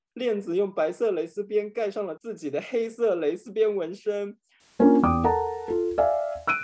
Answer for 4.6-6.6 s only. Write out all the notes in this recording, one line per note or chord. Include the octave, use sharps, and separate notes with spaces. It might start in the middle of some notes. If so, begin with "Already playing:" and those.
A#3 C#4 D4 F4 A#4
E2 G5 D6 D#6
A4 A#4 F#5 A5 A#5
F4 A4
D5 E5 F5 G#5
E6 F#6 D7 D#7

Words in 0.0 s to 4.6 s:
链子用白色蕾丝边盖上了自己的黑色蕾丝边纹身，